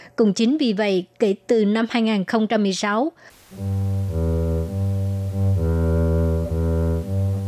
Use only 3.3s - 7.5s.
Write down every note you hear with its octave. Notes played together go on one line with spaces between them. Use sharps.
G2
E2
G2
G2
E2
E2
G2